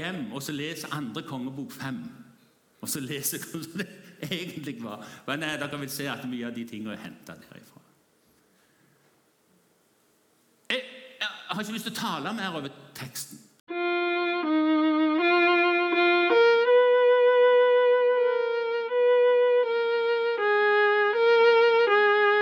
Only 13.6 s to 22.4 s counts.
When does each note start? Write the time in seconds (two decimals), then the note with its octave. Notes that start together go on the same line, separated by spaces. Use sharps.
13.72 F4
14.46 D#4
15.21 F4
15.95 F4
16.32 A#4
16.70 B4
18.18 A#4
18.92 B4
19.67 A#4
20.41 G#4
21.15 A#4
21.89 G#4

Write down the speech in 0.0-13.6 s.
hjem og så leser andre kongebok fem og så leser egentlig var. Men eh, dere vil se at mye av de tingene er henta derifra. Jeg, jeg, har ikke lyst til å tale mer over teksten,